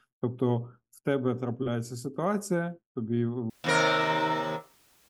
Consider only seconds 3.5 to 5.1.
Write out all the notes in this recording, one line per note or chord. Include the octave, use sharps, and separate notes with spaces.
D#2 C3 A#4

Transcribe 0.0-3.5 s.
тобто тебе трапляється ситуація, тобі